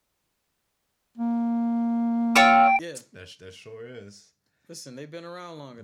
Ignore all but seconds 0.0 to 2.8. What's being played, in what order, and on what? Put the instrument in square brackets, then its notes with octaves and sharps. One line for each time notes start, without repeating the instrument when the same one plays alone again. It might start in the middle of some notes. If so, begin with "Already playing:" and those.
[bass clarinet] A#3
[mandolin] F4 C#5 E6 [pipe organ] G5